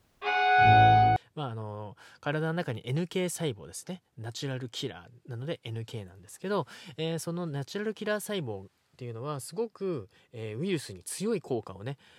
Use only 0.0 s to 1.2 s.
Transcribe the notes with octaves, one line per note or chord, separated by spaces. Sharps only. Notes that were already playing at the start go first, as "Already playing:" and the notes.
G#4 F#5
A1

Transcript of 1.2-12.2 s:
まあ、あの体の中に NK 細胞ですね。ナチュラルキラーなので NK なんですけど、えーそのナチュラルキラー細胞っていうのはすごく、えーウイルスに強い効果をね、